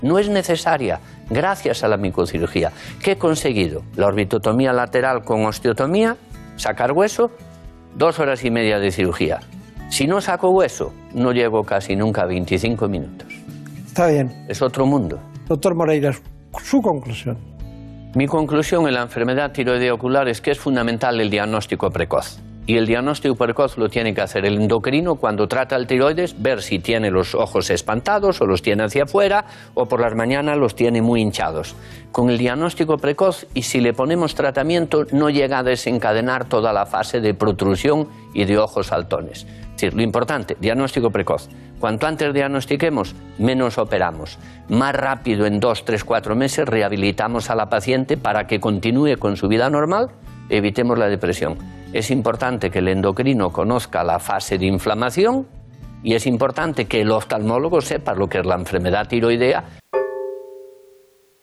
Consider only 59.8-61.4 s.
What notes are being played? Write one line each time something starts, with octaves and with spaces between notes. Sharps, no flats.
G4 G#4 C5 D#5 A5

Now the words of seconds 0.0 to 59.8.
No es necesaria, gracias a la microcirugía. ¿Qué he conseguido? La orbitotomía lateral con osteotomía, sacar hueso, dos horas y media de cirugía. Si no saco hueso, no llego casi nunca a 25 minutos. Está bien. Es otro mundo. Doctor Moreira, su conclusión. Mi conclusión en la enfermedad tiroidea ocular es que es fundamental el diagnóstico precoz. Y el diagnóstico precoz lo tiene que hacer el endocrino cuando trata el tiroides, ver si tiene los ojos espantados o los tiene hacia afuera o por las mañanas los tiene muy hinchados. Con el diagnóstico precoz y si le ponemos tratamiento no llega a desencadenar toda la fase de protrusión y de ojos saltones. Es decir, lo importante, diagnóstico precoz. Cuanto antes diagnostiquemos, menos operamos. Más rápido, en dos, tres, cuatro meses, rehabilitamos a la paciente para que continúe con su vida normal, evitemos la depresión. Es importante que el endocrino conozca la fase de inflamación y es importante que el oftalmólogo sepa lo que es la enfermedad tiroidea